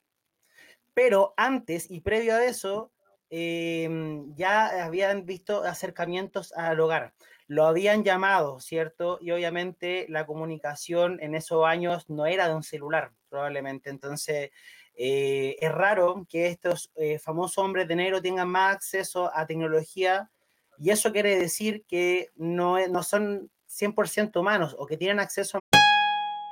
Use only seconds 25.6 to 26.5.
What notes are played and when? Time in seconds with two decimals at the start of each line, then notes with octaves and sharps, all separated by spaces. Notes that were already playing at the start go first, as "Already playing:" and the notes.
25.73 G#5